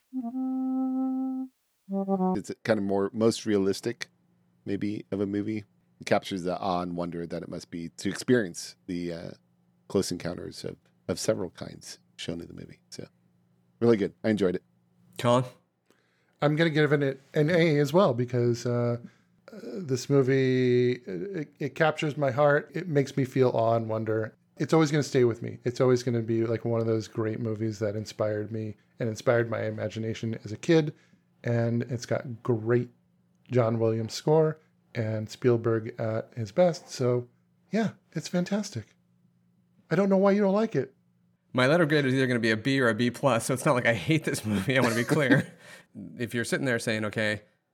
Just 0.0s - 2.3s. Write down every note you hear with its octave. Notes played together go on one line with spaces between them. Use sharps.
C4
A#3
C4
G3
G3
F#3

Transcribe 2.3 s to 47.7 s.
It's kind of more most realistic, maybe, of a movie. It captures the awe and wonder that it must be to experience the uh, close encounters of, of several kinds shown in the movie. So, really good. I enjoyed it. Colin? I'm going to give it an A as well because uh, uh, this movie it, it captures my heart. It makes me feel awe and wonder. It's always going to stay with me. It's always going to be like one of those great movies that inspired me and inspired my imagination as a kid. And it's got great John Williams score and Spielberg at his best. So yeah, it's fantastic. I don't know why you don't like it. My letter grade is either going to be a B or a B plus, so it's not like I hate this movie. I want to be clear. if you're sitting there saying, okay,